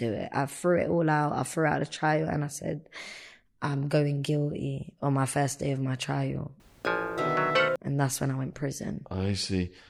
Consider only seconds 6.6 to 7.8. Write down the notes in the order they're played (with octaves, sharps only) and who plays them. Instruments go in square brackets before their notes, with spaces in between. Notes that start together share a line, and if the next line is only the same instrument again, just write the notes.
[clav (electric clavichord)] A1 F3 [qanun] G#5
[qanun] B2 D3 D#3 [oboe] E5
[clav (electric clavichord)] F#3
[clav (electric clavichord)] A3 A4 F#5 [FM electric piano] C5 F6 [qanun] D#5